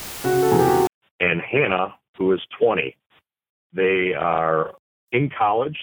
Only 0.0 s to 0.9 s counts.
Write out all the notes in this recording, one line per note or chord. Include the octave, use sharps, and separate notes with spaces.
C#3 F#4
A4
E2 G#4
G4
F#4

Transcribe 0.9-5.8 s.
and Hannah, who is 20. They are in college.